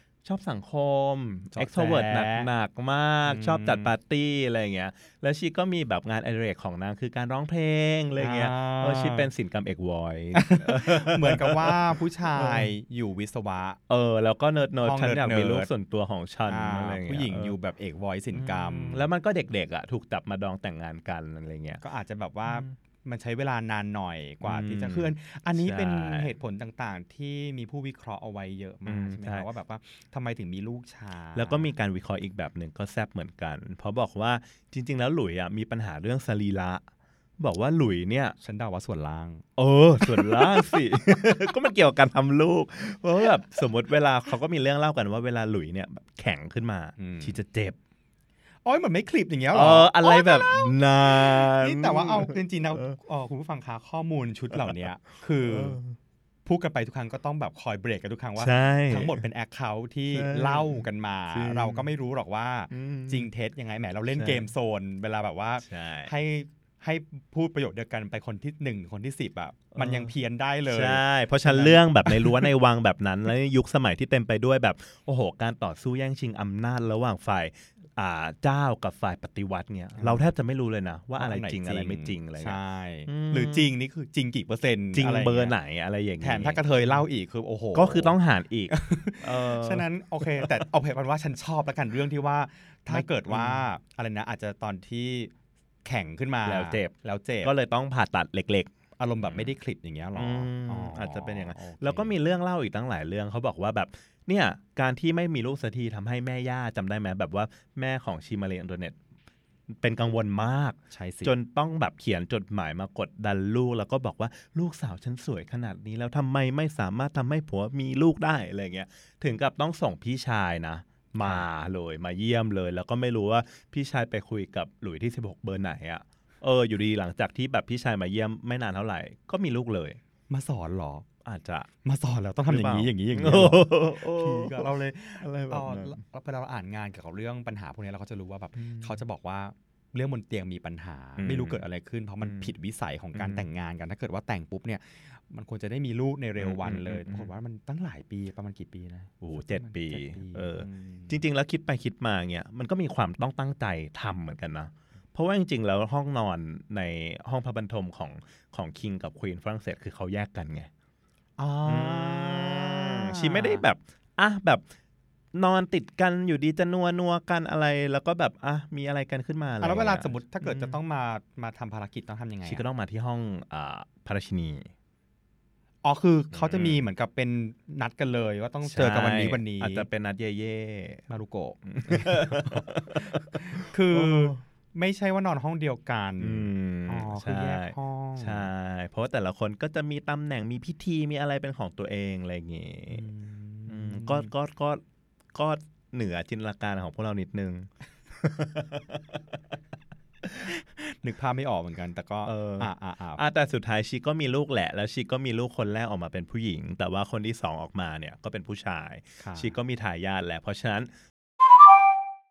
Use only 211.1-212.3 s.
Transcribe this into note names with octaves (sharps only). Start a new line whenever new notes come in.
C6
B5
D6
G5